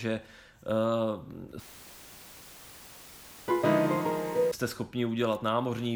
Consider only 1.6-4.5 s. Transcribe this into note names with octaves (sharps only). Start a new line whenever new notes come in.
F4 G#4 B4
D3 D#3 F3 G#3 D#4 E4 B4 D#5
C5
G#4 A#4
B4